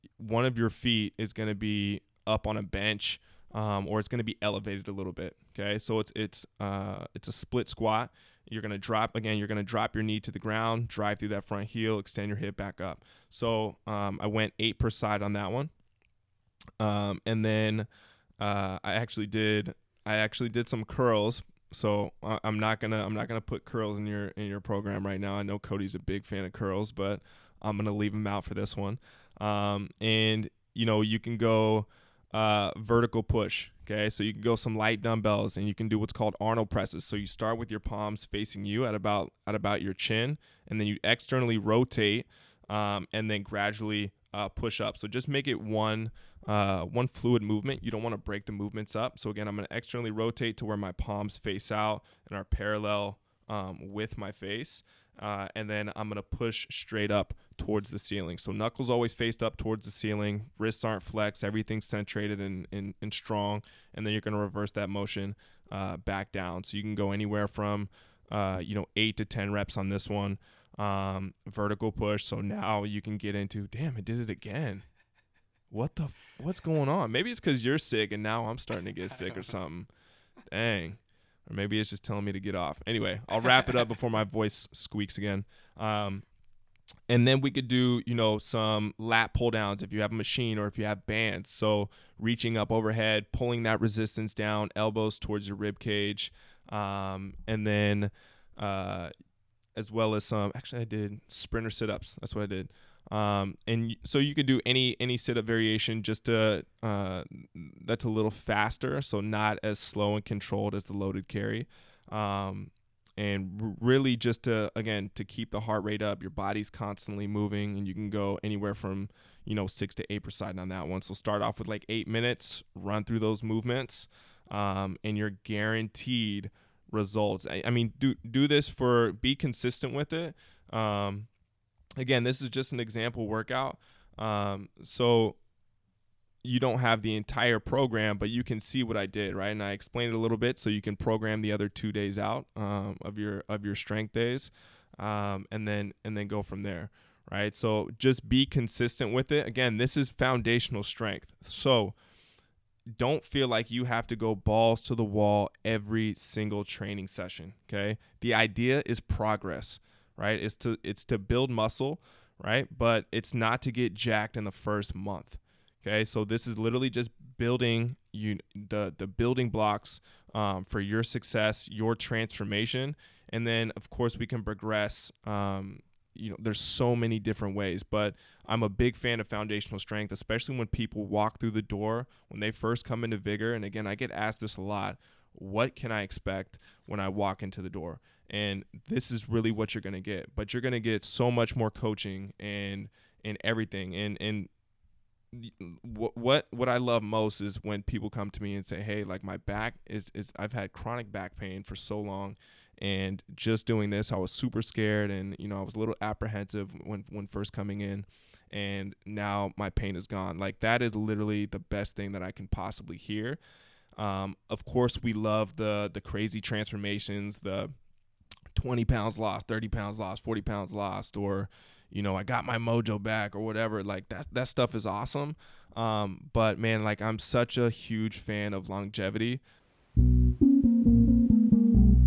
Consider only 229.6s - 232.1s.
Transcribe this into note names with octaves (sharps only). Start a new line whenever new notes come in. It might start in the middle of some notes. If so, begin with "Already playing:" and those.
B1 B2
B3 C#4
A#3 C4
A#1 A2 A#3 C4
A#3 C4
A3 B3
G#3 A#3
B1 B2 G3 A3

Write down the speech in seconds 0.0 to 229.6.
one of your feet is going to be up on a bench um, or it's going to be elevated a little bit. Okay, so it's it's uh, it's a split squat. You're going to drop again. You're going to drop your knee to the ground, drive through that front heel, extend your hip back up. So um, I went eight per side on that one, um, and then uh, I actually did I actually did some curls. So I'm not gonna I'm not gonna put curls in your in your program right now. I know Cody's a big fan of curls, but I'm gonna leave him out for this one. Um, and you know you can go uh, vertical push. Okay, so you can go some light dumbbells and you can do what's called Arnold presses. So you start with your palms facing you at about at about your chin, and then you externally rotate, um, and then gradually uh, push up. So just make it one uh, one fluid movement. You don't want to break the movements up. So again, I'm going to externally rotate to where my palms face out and are parallel um, with my face uh, and then I'm gonna push straight up towards the ceiling. So knuckles always faced up towards the ceiling, wrists aren't flexed, everything's centrated and, and, and strong, and then you're gonna reverse that motion uh, back down. So you can go anywhere from uh, you know eight to ten reps on this one. Um, vertical push. So now you can get into damn, it did it again. What the what's going on? Maybe it's because you're sick and now I'm starting to get sick or something. Dang or maybe it's just telling me to get off. Anyway, I'll wrap it up before my voice squeaks again. Um, and then we could do, you know, some lat pull downs if you have a machine or if you have bands. So reaching up overhead, pulling that resistance down, elbows towards your rib cage, um, and then uh, as well as some. Actually, I did sprinter sit ups. That's what I did. Um, and so you could do any any sit up variation just to uh, that's a little faster, so not as slow and controlled as the loaded carry. Um, and really just to again to keep the heart rate up, your body's constantly moving, and you can go anywhere from you know six to eight per side on that one. So start off with like eight minutes, run through those movements, um, and you're guaranteed results. I, I, mean, do do this for be consistent with it. Um, again, this is just an example workout. Um, so you don't have the entire program, but you can see what I did, right? And I explained it a little bit, so you can program the other two days out um, of your of your strength days, um, and then and then go from there, right? So just be consistent with it. Again, this is foundational strength. So don't feel like you have to go balls to the wall every single training session. Okay. The idea is progress, right? It's to it's to build muscle, right? But it's not to get jacked in the first month. Okay. So this is literally just building you the the building blocks um, for your success, your transformation, and then of course we can progress um, you know there's so many different ways but i'm a big fan of foundational strength especially when people walk through the door when they first come into vigor and again i get asked this a lot what can i expect when i walk into the door and this is really what you're going to get but you're going to get so much more coaching and and everything and and what what what I love most is when people come to me and say, "Hey, like my back is is I've had chronic back pain for so long and just doing this, I was super scared, and you know, I was a little apprehensive when when first coming in, and now my pain is gone. Like that is literally the best thing that I can possibly hear. Um, of course, we love the the crazy transformations, the 20 pounds lost, 30 pounds lost, 40 pounds lost, or you know, I got my mojo back or whatever. Like that that stuff is awesome. Um, but man, like I'm such a huge fan of longevity